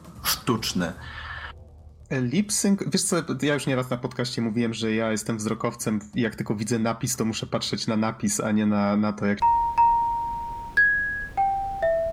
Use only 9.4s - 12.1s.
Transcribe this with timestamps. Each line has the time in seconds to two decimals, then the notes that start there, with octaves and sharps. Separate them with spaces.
9.42 A#5
9.78 A#5
10.77 G#6
11.37 G5
11.82 E5